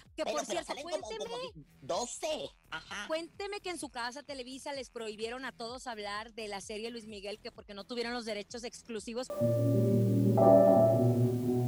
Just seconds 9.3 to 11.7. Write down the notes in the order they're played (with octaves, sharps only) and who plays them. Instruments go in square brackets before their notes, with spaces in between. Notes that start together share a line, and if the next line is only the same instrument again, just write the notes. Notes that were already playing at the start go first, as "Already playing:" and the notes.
Already playing: [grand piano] D5
A#2
C#4
G3
A#2
C#4
G3
E5
C#4 D5
C#4
E5
A#2
B2
B2
B2
B2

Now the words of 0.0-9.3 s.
Que pero, por cierto, como, cuénteme, como 12. Ajá. cuénteme que en su casa Televisa les prohibieron a todos hablar de la serie Luis Miguel que porque no tuvieron los derechos exclusivos